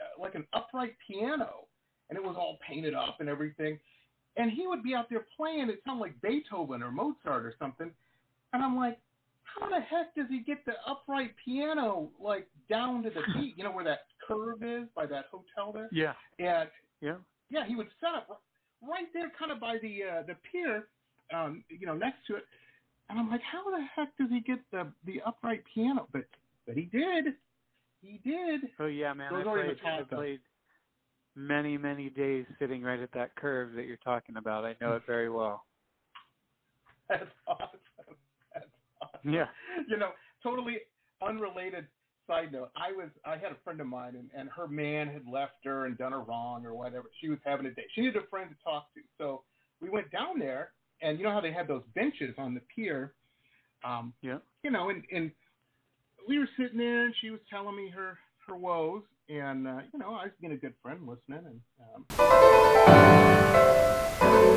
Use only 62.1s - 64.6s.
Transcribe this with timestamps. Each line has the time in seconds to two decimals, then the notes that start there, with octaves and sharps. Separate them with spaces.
62.19 B4 D5
62.30 C5 E5
62.42 A4 C5
62.53 B4
62.64 A4
62.75 E5 G5
62.86 A1 G2 D3 G3 D5 F#5
63.54 C5 E5
64.21 F#2 F#3 A3 B4 D5
64.33 A4 C5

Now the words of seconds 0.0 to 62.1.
like an upright piano, and it was all painted up and everything and he would be out there playing. It sounded like Beethoven or Mozart or something. And I'm like, how the heck does he get the upright piano like down to the beat? You know where that curve is by that hotel there. Yeah. And Yeah. yeah, he would set up right there, kind of by the uh, the pier, um, you know, next to it. And I'm like, how the heck does he get the the upright piano? But but he did. He did. Oh yeah, man. I played, I played many, many days sitting right at that curve that you're talking about. I know it very well. That's awesome. That's awesome. Yeah. You know, totally unrelated side note. I was I had a friend of mine and, and her man had left her and done her wrong or whatever. She was having a day. She needed a friend to talk to. So we went down there and you know how they had those benches on the pier? Um, Yeah. you know, and, and we were sitting there and she was telling me her her woes and uh, you know, I was being a good friend listening and um,